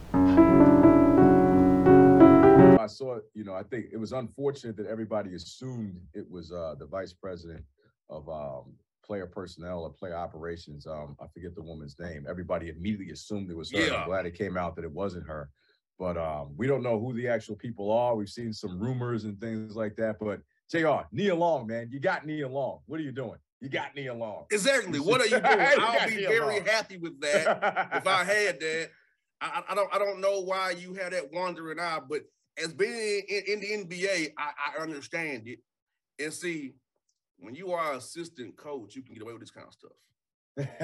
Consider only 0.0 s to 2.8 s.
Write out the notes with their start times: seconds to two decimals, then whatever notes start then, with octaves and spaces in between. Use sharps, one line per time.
0.14 F#2
0.37 E4
0.49 C#3 F#3
0.60 D4
0.83 F#2 E4
1.17 C#3 F#3 F#4
1.52 F#2
1.86 C#3 F#3 F#4
2.20 F#2 E4
2.43 G4
2.55 C#3 F#3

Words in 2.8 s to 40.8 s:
I saw it. You know, I think it was unfortunate that everybody assumed it was uh, the vice president of um, player personnel or player operations. Um, I forget the woman's name. Everybody immediately assumed it was her. Yeah. I'm glad it came out that it wasn't her. But um, we don't know who the actual people are. We've seen some rumors and things like that. But Jr. Nia Long, man, you got Nia Long. What are you doing? You got Nia Long. exactly. What are you doing? I'll be very along. happy with that. if I had that, I, I don't I don't know why you had that wandering eye, but as being in, in the NBA, I, I understand it. And see, when you are assistant coach, you can get away with this kind of stuff.